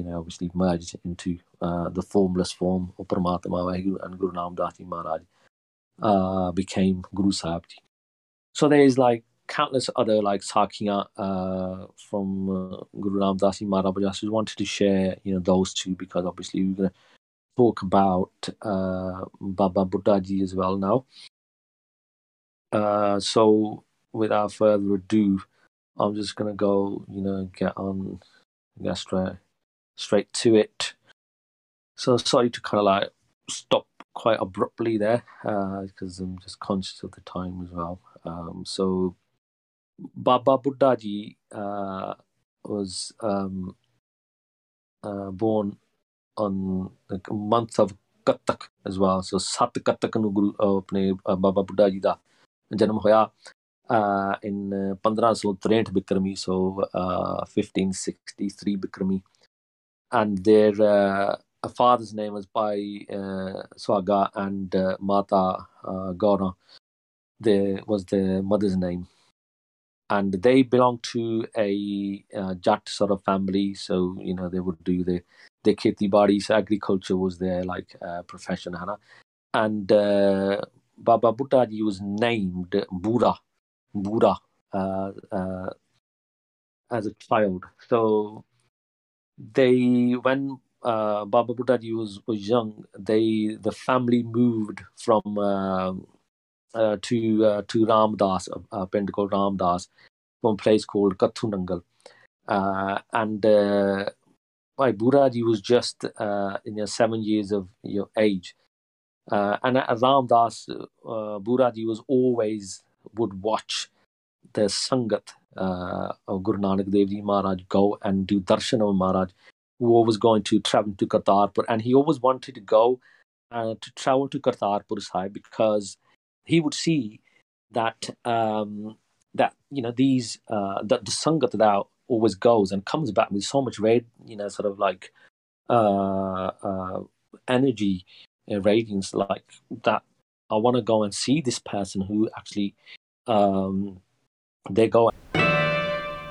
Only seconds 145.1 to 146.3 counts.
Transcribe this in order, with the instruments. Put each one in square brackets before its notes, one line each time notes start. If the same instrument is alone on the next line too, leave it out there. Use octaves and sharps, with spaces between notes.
[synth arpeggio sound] D#3 F3 A#3 [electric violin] C5 D5 [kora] E5 F#5